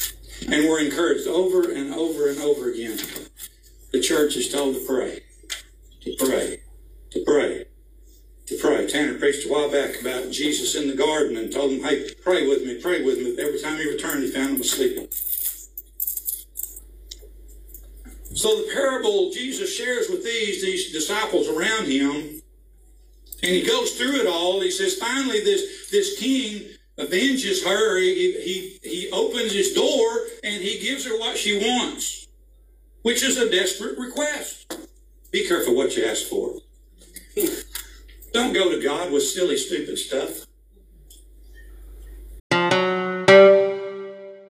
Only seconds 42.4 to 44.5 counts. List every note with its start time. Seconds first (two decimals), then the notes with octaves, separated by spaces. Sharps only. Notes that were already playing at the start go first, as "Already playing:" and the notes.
42.51 F3
42.71 F#3
43.28 G3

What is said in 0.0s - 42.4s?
And we're encouraged over and over and over again. The church is told to pray, to pray, to pray, to pray. Tanner preached a while back about Jesus in the garden and told him, hey, pray with me, pray with me. Every time he returned, he found him asleep. So the parable Jesus shares with these, these disciples around him, and he goes through it all. He says, finally, this, this king avenges her. He, he, he opens his door and he gives her what she wants, which is a desperate request. Be careful what you ask for. Don't go to God with silly, stupid stuff.